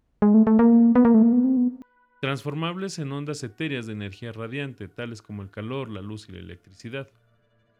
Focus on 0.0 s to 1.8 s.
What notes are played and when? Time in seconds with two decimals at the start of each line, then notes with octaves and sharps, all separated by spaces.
0.22 G#3
0.34 A3
0.47 A3
0.59 A#3
0.95 B3
1.05 A#3
1.14 A3
1.23 A#3
1.33 B3
1.44 C4
1.57 B3